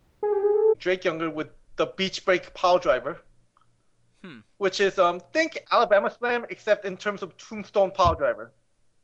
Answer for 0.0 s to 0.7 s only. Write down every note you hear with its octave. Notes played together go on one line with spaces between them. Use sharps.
G#4
G4
G#4
A4